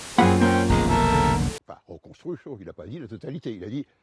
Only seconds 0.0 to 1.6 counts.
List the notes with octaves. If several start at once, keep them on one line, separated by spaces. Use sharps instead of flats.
F#2 A#3 C4 F4 G#4 F#5 B5
A#3 C4 C#4 G5
F1 B1 D#3 G#3 A#4
A4 A#4 E5
D3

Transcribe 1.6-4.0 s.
Enfin, reconstruction, il n'a pas dit la totalité, il a dit